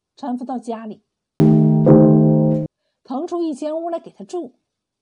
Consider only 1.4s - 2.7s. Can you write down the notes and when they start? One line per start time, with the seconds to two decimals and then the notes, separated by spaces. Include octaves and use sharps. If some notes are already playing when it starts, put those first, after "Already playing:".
Already playing: D#3 A3 D#4 G4
1.86 D#3 A3 D#4 G4 C5